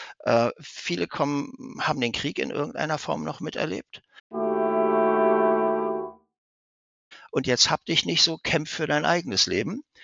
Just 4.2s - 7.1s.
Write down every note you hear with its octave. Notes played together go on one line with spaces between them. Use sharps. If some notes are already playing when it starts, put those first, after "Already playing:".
D#2 A3 E4 F#4 G4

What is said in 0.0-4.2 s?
äh, viele kommen, haben den Krieg in irgendeiner Form noch miterlebt